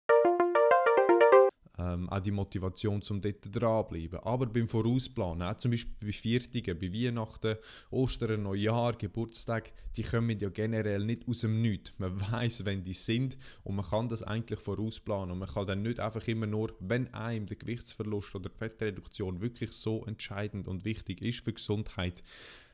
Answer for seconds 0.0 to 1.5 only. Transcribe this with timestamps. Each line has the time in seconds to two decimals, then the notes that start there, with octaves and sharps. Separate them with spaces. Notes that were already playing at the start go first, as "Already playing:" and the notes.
0.09 A#4 D5
0.25 F4
0.40 F4
0.55 A#4 D5
0.71 C5 F5
0.86 A#4 D5
0.97 G4 C5
1.09 F4 A#4
1.21 A#4 D5
1.32 G4 C5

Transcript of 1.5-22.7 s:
ähm, auch die Motivation, um dort dranbleiben. Aber beim Vorausplanen, auch zum Beispiel bei Viertigen, bei Weihnachten, Ostern, Neujahr, Geburtstag, die kommen ja generell nicht aus dem Nichts. Man weiß, wenn die sind und man kann das eigentlich vorausplanen. Und man kann dann nicht einfach immer nur, wenn einem der Gewichtsverlust oder die Fettreduktion wirklich so entscheidend und wichtig ist für Gesundheit,